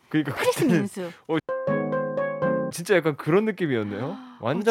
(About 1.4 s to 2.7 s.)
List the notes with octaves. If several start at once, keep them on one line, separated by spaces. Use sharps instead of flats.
C5
D#3 G#3 B3 C#5
C5
C#5
D#3 F#3 A3 C4 C5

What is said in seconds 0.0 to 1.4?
그러니까 크리스 민수. 어